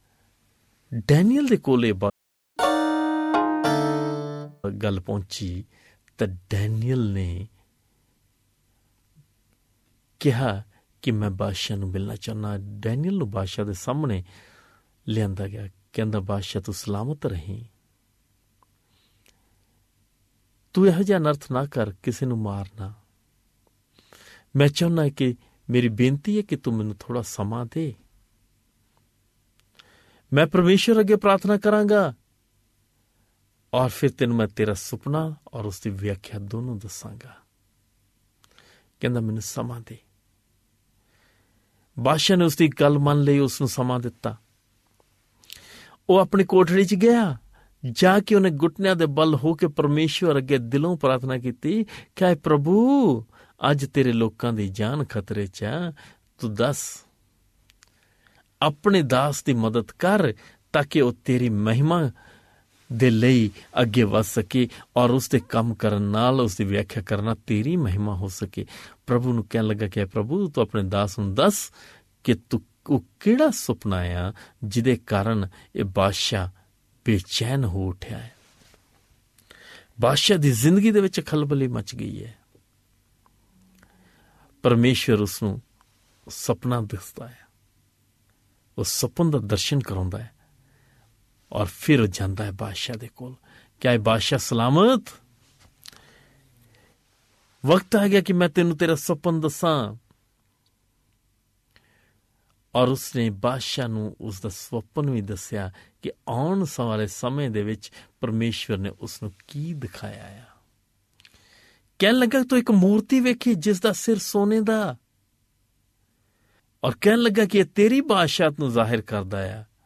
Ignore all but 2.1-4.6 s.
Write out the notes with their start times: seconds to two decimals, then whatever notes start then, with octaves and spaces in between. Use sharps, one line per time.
2.59 D#4 A#4 C#5 D5 F5 F#5
3.34 F3 F4 G#4
3.64 D3 A#3 A4 E5 F5